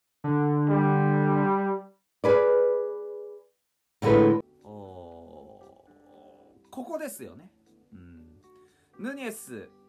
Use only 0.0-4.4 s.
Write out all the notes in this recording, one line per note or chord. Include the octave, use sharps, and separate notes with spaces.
D3
G3
G#4 B4 D5
A2 D3 G#3 A4 B4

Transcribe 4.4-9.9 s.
おここですよね、うん、ヌニエス、